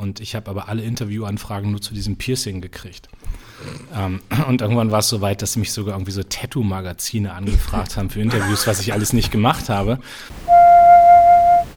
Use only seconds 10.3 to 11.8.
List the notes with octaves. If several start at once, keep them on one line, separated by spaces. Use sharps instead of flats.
F5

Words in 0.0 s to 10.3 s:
Und ich habe aber alle Interviewanfragen nur zu diesem Piercing gekriegt. Ähm, und irgendwann war es so weit, dass mich sogar irgendwie so Tattoo-Magazine angefragt haben für Interviews, was ich alles nicht gemacht habe.